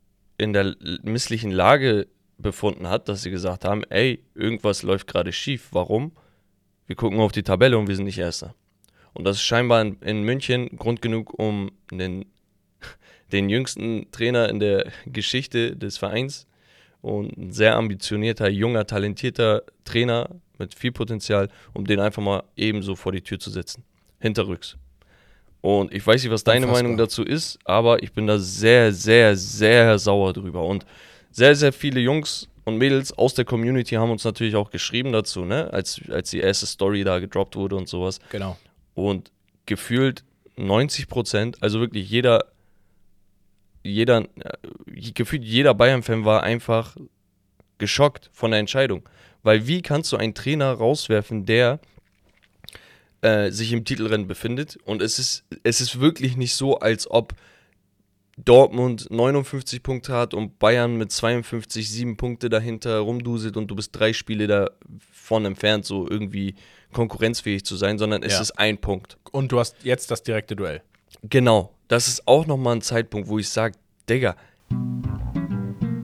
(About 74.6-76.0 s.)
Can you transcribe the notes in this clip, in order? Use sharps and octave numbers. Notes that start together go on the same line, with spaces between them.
B2 G3 B3
D#2 G#2 C3
A#1
E3 F#3 C#4
G2 A#2 G3
B2 F3 A3 A#3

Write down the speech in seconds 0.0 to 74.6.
in der misslichen Lage befunden hat, dass sie gesagt haben, ey, irgendwas läuft gerade schief. Warum? Wir gucken auf die Tabelle und wir sind nicht Erster. Und das ist scheinbar in, in München Grund genug, um den, den jüngsten Trainer in der Geschichte des Vereins und ein sehr ambitionierter, junger, talentierter Trainer mit viel Potenzial, um den einfach mal ebenso vor die Tür zu setzen. Hinterrücks. Und ich weiß nicht, was deine Unfassbar. Meinung dazu ist, aber ich bin da sehr, sehr, sehr sauer drüber. Und sehr, sehr viele Jungs und Mädels aus der Community haben uns natürlich auch geschrieben dazu, ne? als, als die erste Story da gedroppt wurde und sowas. Genau. Und gefühlt 90 Prozent, also wirklich jeder jeder, äh, gefühlt jeder Bayern-Fan war einfach geschockt von der Entscheidung. Weil wie kannst du einen Trainer rauswerfen, der äh, sich im Titelrennen befindet? Und es ist, es ist wirklich nicht so, als ob Dortmund 59 Punkte hat und Bayern mit 52 sieben Punkte dahinter rumduselt und du bist drei Spiele davon entfernt, so irgendwie konkurrenzfähig zu sein, sondern es Ja. ist ein Punkt. Und du hast jetzt das direkte Duell. Genau, das ist auch nochmal ein Zeitpunkt, wo ich sage, Digga,